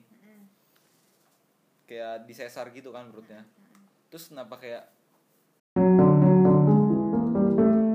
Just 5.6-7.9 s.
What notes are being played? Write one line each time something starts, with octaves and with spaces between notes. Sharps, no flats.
F#3
D3
F#3
D3
G#3
E3
A#3
G3
A3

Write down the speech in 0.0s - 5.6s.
Mm-mm. kayak disesar gitu kan perutnya. Terus kenapa kayak